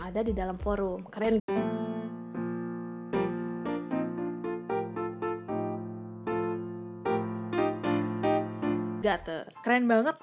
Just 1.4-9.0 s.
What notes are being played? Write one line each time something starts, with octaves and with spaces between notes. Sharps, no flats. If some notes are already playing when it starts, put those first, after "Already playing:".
G3
A#2 F3 A3
A#2 F3
A#2 F3 G3 A#3
A#3 D4
A#2 F3 C4 D#4
D4 F4
F4 A4
A2 F3 G4 A#4
F4 A4
F4 A4
A2 F3 D#4 G4
A2 F3 F4 A4
A2 F3 G4 A#4
F4
D#4 G4
A2 F3 D4 F4
D#4 G4
A2 F3 D4 F4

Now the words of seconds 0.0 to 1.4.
ada di dalam forum. Keren